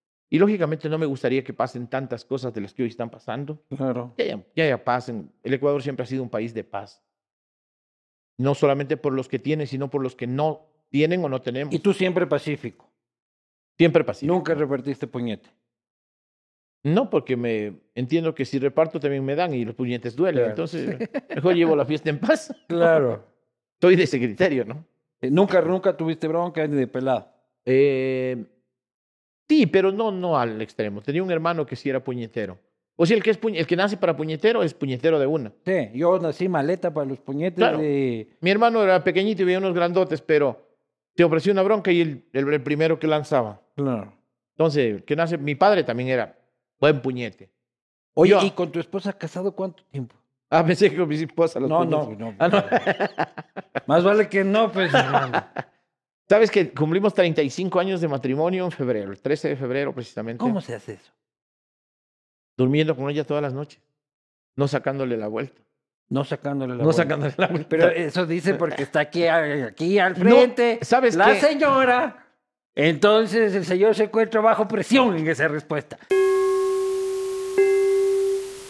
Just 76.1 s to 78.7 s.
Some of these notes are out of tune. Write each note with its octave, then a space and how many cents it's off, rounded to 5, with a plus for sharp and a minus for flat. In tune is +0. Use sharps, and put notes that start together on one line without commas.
G4 -40
G4 -10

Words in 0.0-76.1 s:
y lógicamente no me gustaría que pasen tantas cosas de las que hoy están pasando. Claro. Ya, ya, ya, ya pasen. El Ecuador siempre ha sido un país de paz. No solamente por los que tienen, sino por los que no tienen o no tenemos. Y tú siempre pacífico. Siempre pacífico. Nunca repartiste puñete. No, porque me entiendo que si reparto también me dan y los puñetes duelen. Claro. Entonces, mejor llevo la fiesta en paz. Claro. Soy de ese criterio, ¿no? Eh, nunca, nunca tuviste bronca ni de pelado. Eh, sí, pero no, no al extremo. Tenía un hermano que sí era puñetero. O sea, el que, es el que nace para puñetero es puñetero de una. Sí, yo nací maleta para los puñetes Claro. de... Mi hermano era pequeñito y veía unos grandotes, pero te ofreció una bronca y el, el- el primero que lanzaba. Claro. Entonces, que nace, mi padre también era buen puñete. Oye, Yo- ¿y con tu esposa casado cuánto tiempo? Ah, pensé que con mi esposa los No, no, puñetes. no. Ah, no. Más vale que no, pues. Sabes que cumplimos 35 años de matrimonio en febrero, el 13 de febrero precisamente. ¿Cómo se hace eso? Durmiendo con ella todas las noches, no sacándole la vuelta. No sacándole la no vuelta. sacándole la vuelta. Pero eso dice porque está aquí, aquí al frente. ¿sabes la qué? señora. Entonces el señor se encuentra bajo presión en esa respuesta.